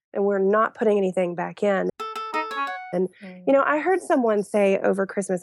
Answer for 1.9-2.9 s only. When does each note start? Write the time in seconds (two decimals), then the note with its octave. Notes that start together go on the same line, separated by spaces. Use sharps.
2.00 A4
2.15 A4
2.33 D#4 A4
2.51 C#5
2.57 C#4
2.67 F#5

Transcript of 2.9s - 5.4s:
And mm-hmm. you know, I heard someone say over Christmas.